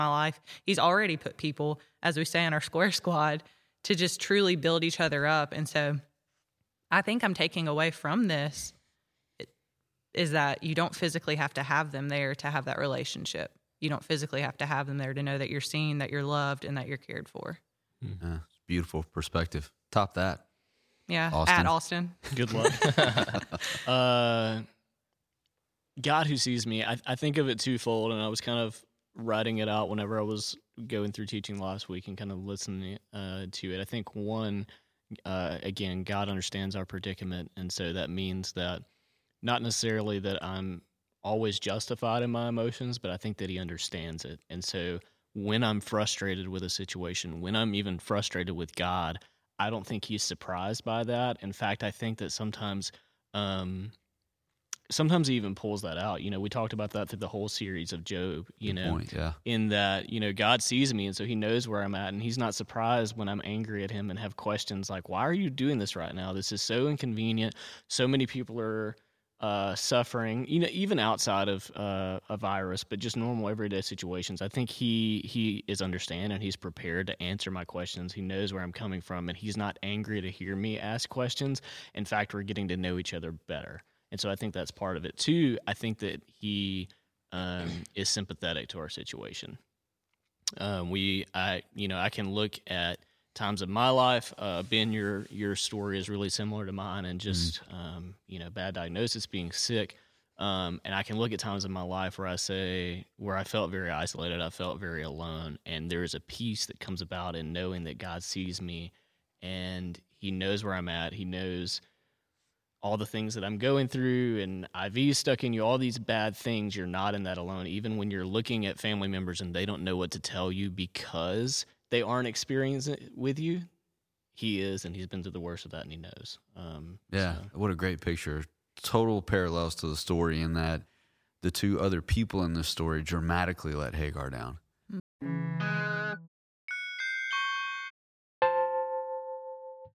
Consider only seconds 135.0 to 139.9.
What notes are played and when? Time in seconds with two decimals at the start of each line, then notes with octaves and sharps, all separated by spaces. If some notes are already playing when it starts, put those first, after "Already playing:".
135.22 C#3 E3
135.61 G#3 F#6
136.68 F#6 C#7
136.99 G6 C7
137.31 C#6 G6 G7
138.42 C5 A5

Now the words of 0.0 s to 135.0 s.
my life. He's already put people, as we say in our square squad, to just truly build each other up. And so I think I'm taking away from this is that you don't physically have to have them there to have that relationship. You don't physically have to have them there to know that you're seen, that you're loved, and that you're cared for. Yeah. Beautiful perspective. Top that. Yeah, Austin. at Austin. Good luck. uh, God who sees me, I, I think of it twofold, and I was kind of writing it out whenever I was going through teaching last week and kind of listening uh, to it. I think one, uh, again, God understands our predicament, and so that means that not necessarily that I'm always justified in my emotions, but I think that He understands it, and so when I'm frustrated with a situation, when I'm even frustrated with God, I don't think he's surprised by that. In fact, I think that sometimes, um, sometimes he even pulls that out. You know, we talked about that through the whole series of Job. You Good know, point. Yeah. in that you know God sees me, and so He knows where I'm at, and He's not surprised when I'm angry at Him and have questions like, "Why are you doing this right now? This is so inconvenient. So many people are." Uh, suffering, you know, even outside of uh, a virus, but just normal everyday situations. I think he he is understanding. He's prepared to answer my questions. He knows where I'm coming from, and he's not angry to hear me ask questions. In fact, we're getting to know each other better, and so I think that's part of it too. I think that he um, is sympathetic to our situation. Um, we, I, you know, I can look at times of my life. Uh, ben, your your story is really similar to mine, and just um, you know, bad diagnosis, being sick. Um, and I can look at times in my life where I say where I felt very isolated, I felt very alone, and there is a peace that comes about in knowing that God sees me, and He knows where I'm at. He knows all the things that I'm going through and IV is stuck in you, all these bad things, you're not in that alone. Even when you're looking at family members and they don't know what to tell you because they aren't experiencing it with you, he is, and he's been through the worst of that and he knows. Um, Yeah, so- what a great picture. Total parallels to the story in that the two other people in this story dramatically let Hagar down.